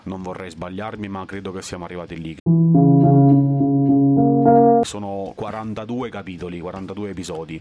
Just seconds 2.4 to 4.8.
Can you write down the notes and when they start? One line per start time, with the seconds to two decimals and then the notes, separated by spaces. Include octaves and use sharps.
2.46 E3
2.74 C#3
3.03 C#3
3.32 C#3
3.60 C#3
3.89 C#3
4.17 A#3
4.45 A#3